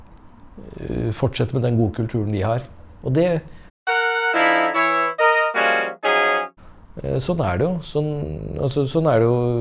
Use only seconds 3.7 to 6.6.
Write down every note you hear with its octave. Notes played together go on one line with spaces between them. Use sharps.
A#4 F#5
D3 F3 D#4 E4
E3 E4 C#5
A#4 D#5
F3 G3 G#3 A#3 C#4 F#4
F3 F#3 C#4 D#4 G#4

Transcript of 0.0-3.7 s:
eh, fortsette med den gode kulturen de har. Og det,